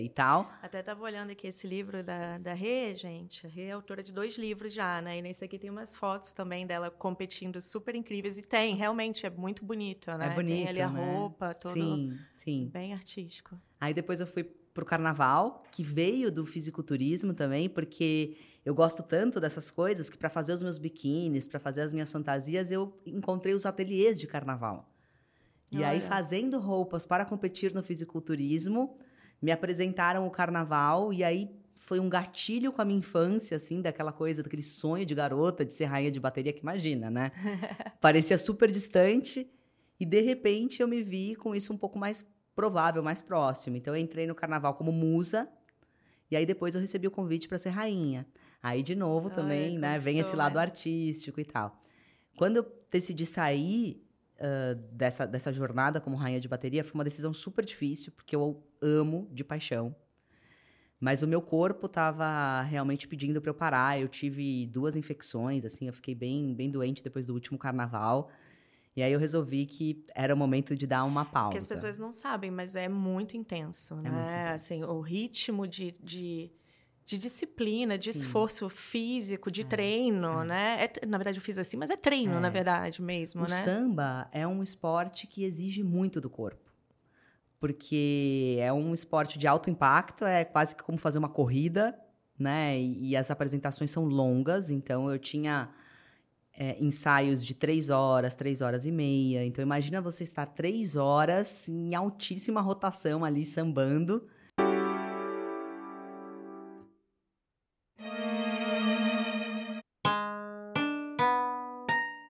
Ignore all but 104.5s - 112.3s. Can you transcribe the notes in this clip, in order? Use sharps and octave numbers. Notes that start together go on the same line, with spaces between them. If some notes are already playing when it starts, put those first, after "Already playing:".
G3 C#4 E4 F#4 G4 A4
A3 A#3 D#5
G#3
D4
B3
A#5